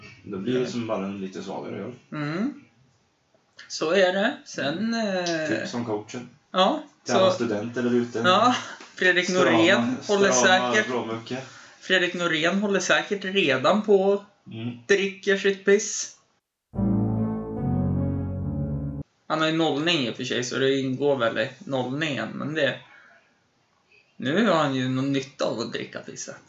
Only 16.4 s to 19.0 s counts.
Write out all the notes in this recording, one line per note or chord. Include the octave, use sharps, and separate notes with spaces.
A1 A2 G3
A3
F#1 F#2 C#3 B3
C#4
D2 C#3